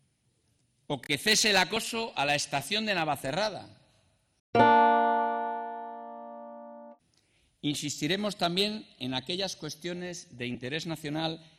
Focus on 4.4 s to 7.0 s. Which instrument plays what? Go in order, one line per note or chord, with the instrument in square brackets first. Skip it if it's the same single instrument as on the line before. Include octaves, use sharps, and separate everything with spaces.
[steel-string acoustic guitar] A#3 D4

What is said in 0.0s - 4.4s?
o que cese el acoso a la estación de Navacerrada,